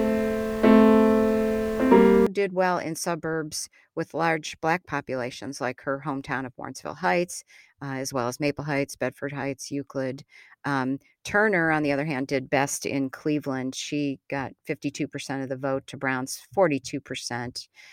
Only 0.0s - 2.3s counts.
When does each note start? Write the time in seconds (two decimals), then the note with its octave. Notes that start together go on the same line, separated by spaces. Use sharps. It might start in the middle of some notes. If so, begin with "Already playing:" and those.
Already playing: A3 C4
0.63 A3 C4
1.79 C4
1.91 G3 A#3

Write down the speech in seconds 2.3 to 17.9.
did well in suburbs with large black populations, like her hometown of Warrensville Heights, uh, as well as Maple Heights, Bedford Heights, Euclid. Um, Turner, on the other hand, did best in Cleveland. She got 52% of the vote to Brown's 42%.